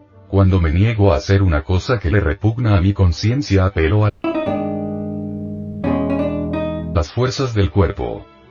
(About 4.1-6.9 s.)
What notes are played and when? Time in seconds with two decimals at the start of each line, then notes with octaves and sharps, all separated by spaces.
4.24 E4
4.35 D#4
4.46 G2 D#3 G#3 D4
5.84 E2 B2 G#3 C#4
6.10 C#4
6.19 D4
6.53 D#4